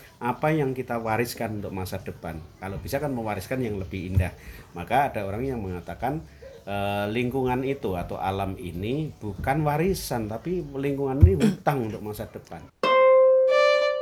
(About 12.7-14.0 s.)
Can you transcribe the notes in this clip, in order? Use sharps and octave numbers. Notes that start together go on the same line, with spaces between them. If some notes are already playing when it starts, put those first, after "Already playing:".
C5
D5